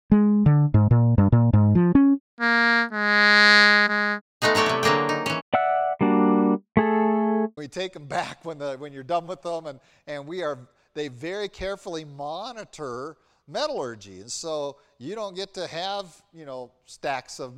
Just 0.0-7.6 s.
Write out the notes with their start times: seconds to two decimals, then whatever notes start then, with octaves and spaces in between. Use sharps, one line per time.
0.12 G#3
0.46 D3
0.74 G#2
0.91 A#2
1.18 G2
1.32 A#2
1.53 G#2
1.75 F3
1.95 C#4
2.41 A#3
2.93 G#3
3.88 G#3
4.42 G#3 A3 B3 D#4 G#4
4.55 F#3 A3 C#5 D5 G5
4.66 C3 E4
4.83 D3 F#3 A#3 G#4 G5
5.09 D#4
5.26 E3 C#4
5.54 D5 E5 F#5 E6 F#6
6.01 G3 A#3 D4 F#4
6.77 A3 G#4 A4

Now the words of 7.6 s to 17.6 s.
we take them back when, the, when you're done with them. And, and we are, they very carefully monitor metallurgy. And so you don't get to have, you know, stacks of